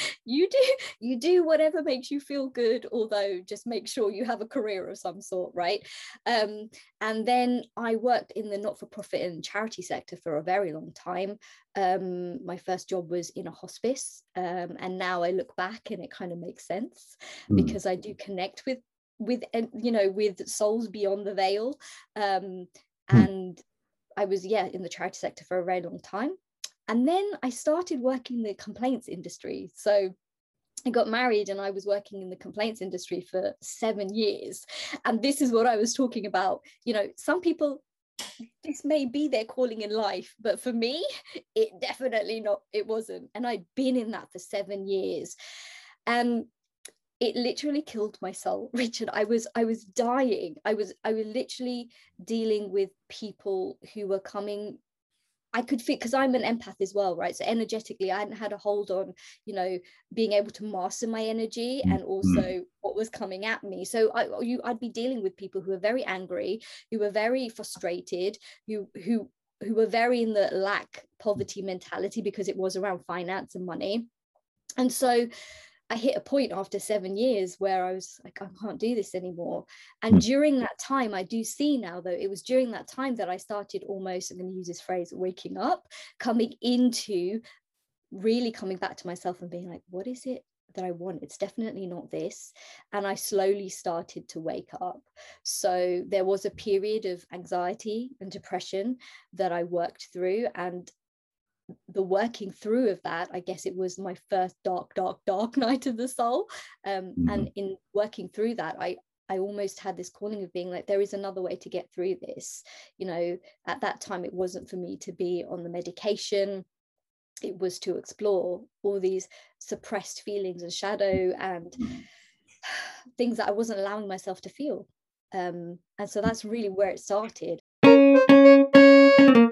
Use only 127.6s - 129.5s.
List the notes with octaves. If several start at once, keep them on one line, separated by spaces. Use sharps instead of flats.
C#4 A#4
C5
C#4
C#5
C#4 C#5
C#4
C4
A#3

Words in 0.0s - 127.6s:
You do you do whatever makes you feel good although just make sure you have a career of some sort right? Um, and then i worked in the not-for-profit and charity sector for a very long time. Um, my first job was in a hospice um, and now I look back and it kind of makes sense mm. because I do connect with with you know with souls beyond the veil um, mm. and I was yeah in the charity sector for a very long time and then I started working the complaints industry so I got married and I was working in the complaints industry for seven years. And this is what I was talking about. You know, some people this may be their calling in life but for me it definitely not it wasn't. And i'd been in that for seven years. And it literally killed my soul richard. I was i was dying. I was i was literally dealing with people who were coming I could feel because I'm an empath as well, right? So energetically, I hadn't had a hold on, you know, being able to master my energy and mm-hmm. also what was coming at me. So I, you, I'd be dealing with people who are very angry, who were very frustrated, who who who were very in the lack poverty mentality because it was around finance and money, and so I hit a point after seven years where I was like, I can't do this anymore. And mm. during that time, I do see now, though, it was during that time that I started almost, I'm going to use this phrase, waking up, coming into really coming back to myself and being like, what is it that I want. It's definitely not this. And I slowly started to wake up. So there was a period of anxiety and depression that I worked through. And the working through of that, I guess it was my first dark, dark, dark night of the soul. Um, mm-hmm. And in working through that, I, I almost had this calling of being like, there is another way to get through this. You know, at that time, it wasn't for me to be on the medication it was to explore all these suppressed feelings and shadow and things that I wasn't allowing myself to feel. Um, and so that's really where it started.